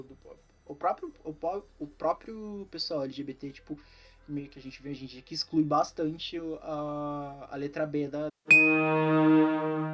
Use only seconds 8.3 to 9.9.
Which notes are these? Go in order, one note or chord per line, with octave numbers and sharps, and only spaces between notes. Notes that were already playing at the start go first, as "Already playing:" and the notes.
D#3 D#7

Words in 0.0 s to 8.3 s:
do- o próprio o, o próprio pessoal LGBT, tipo, meio que a gente vê a gente que exclui bastante a, a letra B da,